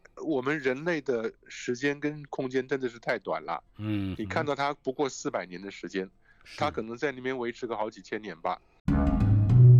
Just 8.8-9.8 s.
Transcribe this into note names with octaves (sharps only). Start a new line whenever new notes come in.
C#2
C4
G#2
B2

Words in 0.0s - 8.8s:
我们人类的时间跟空间真的是太短了。嗯，你看到它不过四百年的时间，它可能在那边维持个好几千年吧。